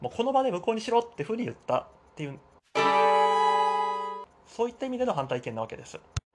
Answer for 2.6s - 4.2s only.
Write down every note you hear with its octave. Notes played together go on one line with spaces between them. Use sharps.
G3 G#4 A4 D5 G#5 B5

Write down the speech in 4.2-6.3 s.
そういった意味での反対意見なわけです。